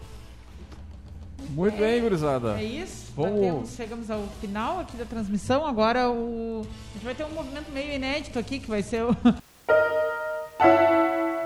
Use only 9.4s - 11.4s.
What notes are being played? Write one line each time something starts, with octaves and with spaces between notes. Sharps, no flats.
A#4 D#5
E4 C#5 E5 F#5 A5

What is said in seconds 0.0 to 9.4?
Muito bem, gurizada. É isso. Vamos- Batemos- chegamos ao final aqui da transmissão. Agora o. A gente vai ter um movimento meio inédito aqui, que vai ser o.